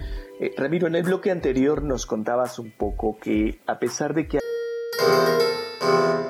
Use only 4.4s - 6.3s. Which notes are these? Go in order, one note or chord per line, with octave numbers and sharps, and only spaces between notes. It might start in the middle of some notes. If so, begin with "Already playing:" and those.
Already playing: A#4
A#4
E2 C3 F3 C5
C5
A#4
A4
E2 C3 F3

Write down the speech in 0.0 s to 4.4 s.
Eh, Ramiro, en el bloque anterior nos contabas un poco que a pesar de que